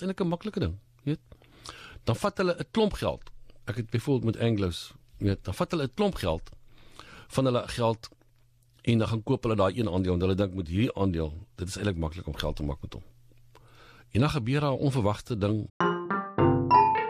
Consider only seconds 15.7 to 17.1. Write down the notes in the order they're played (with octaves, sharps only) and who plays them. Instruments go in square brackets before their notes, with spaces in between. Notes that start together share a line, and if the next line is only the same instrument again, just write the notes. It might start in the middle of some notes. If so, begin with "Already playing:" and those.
[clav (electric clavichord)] F3 [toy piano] C6
[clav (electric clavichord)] G3
G1 C3 F5
[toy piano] A5 B5
[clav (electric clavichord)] A4 A#4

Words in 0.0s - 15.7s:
eintlik 'n maklike ding weet. Dan vat hulle 'n klomp geld. Ek het byvoorbeeld met Anglos weet dan vat hulle 'n klomp geld van hulle geld en dan gaan koop hulle daai een aandeel en hulle dink met hierdie aandeel dit is eintlik maklik om geld te maak met hom. En dan gebeur daar 'n onverwagte ding